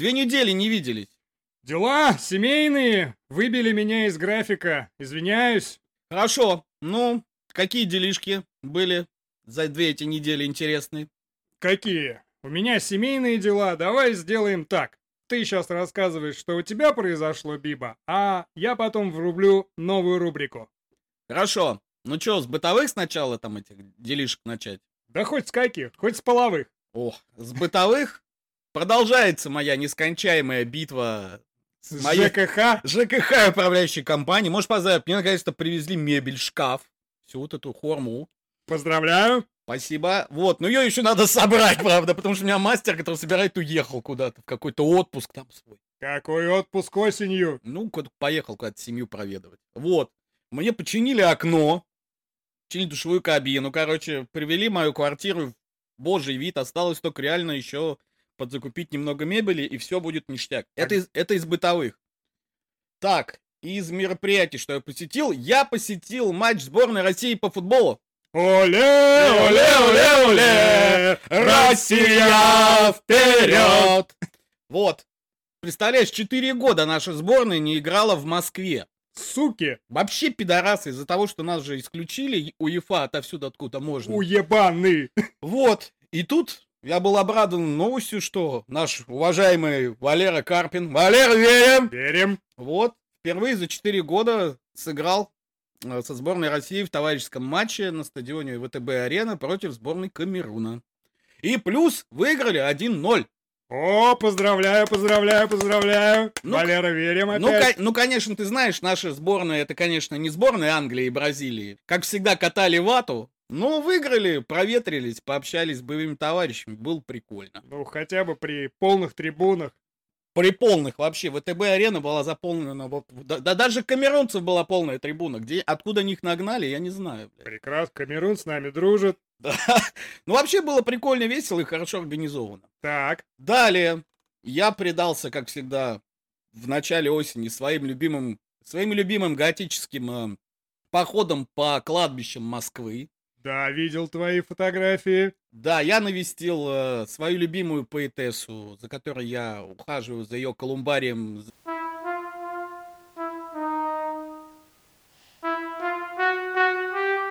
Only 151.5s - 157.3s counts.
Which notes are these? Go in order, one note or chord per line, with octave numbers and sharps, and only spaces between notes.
E4
F4
F4
E4
D#4
E4
F4
F#4
F#4
G4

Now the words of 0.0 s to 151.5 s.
Две недели не виделись. Дела семейные выбили меня из графика. Извиняюсь. Хорошо, ну, какие делишки были за две эти недели интересные? Какие? У меня семейные дела. Давай сделаем так. Ты сейчас рассказываешь, что у тебя произошло, Биба, а я потом врублю новую рубрику. Хорошо, ну чё, с бытовых сначала там этих делишек начать? Да хоть с каких, хоть с половых. О, с бытовых продолжается моя нескончаемая битва с моей ЖКХ. ЖКХ управляющей компанией. Можешь поздравить, мне наконец-то привезли мебель, шкаф, всю вот эту хорму. Поздравляю. Спасибо. Вот, но ее еще надо собрать, правда, потому что у меня мастер, который собирает, уехал куда-то в какой-то отпуск там свой. Какой отпуск осенью. Ну, поехал куда-то семью проведывать. Вот. Мне починили окно, починили душевую кабину, короче, привели мою квартиру в божий вид, осталось только реально еще подзакупить немного мебели, и все будет ништяк. Это из, это из бытовых. Так, из мероприятий, что я посетил, я посетил матч сборной России по футболу. Оле, оле, оле, оле. Россия вперед! Вот. Представляешь, 4 года наша сборная не играла в Москве. Суки, Вообще пидорасы из-за того, что нас же исключили УЕФА отовсюду, откуда можно. уебаны. Вот. И тут я был обрадован новостью, что наш уважаемый Валера Карпин, Валера, верим! Верим. Вот, впервые за 4 года сыграл со сборной России в товарищеском матче на стадионе ВТБ-арена против сборной Камеруна. И плюс выиграли 1-0. О, поздравляю, поздравляю, поздравляю. Ну, Валера, верим Ну, опять. ко- ну, конечно, ты знаешь, наша сборная, это, конечно, не сборная Англии и Бразилии. Как всегда, катали вату, но выиграли, проветрились, пообщались с боевыми товарищами. Было прикольно. Ну, хотя бы при полных трибунах. При полных вообще. ВТБ-арена была заполнена. вот- Да, да даже камерунцев была полная трибуна. Где, откуда них нагнали, я не знаю. блядь. Прекрасно, Камерун с нами дружит. Да. Ну, вообще было прикольно, весело и хорошо организовано. Так, Далее я предался, как всегда, в начале осени своим любимым, своим любимым готическим э, походом по кладбищам Москвы. Да, видел твои фотографии. Да, я навестил э, свою любимую поэтессу, за которой я ухаживаю, за ее колумбарием